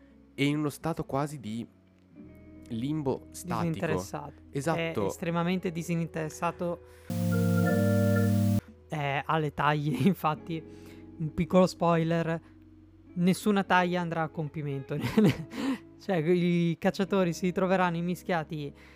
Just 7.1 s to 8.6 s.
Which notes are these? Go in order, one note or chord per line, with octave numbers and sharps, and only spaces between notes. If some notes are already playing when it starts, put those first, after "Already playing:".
Already playing: G#2 F3 A#3
A#4
G#2 G3 A#3 A#4 D5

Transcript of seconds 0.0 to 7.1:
e in uno stato quasi di limbo statico. Disinteressato. Esatto. È estremamente disinteressato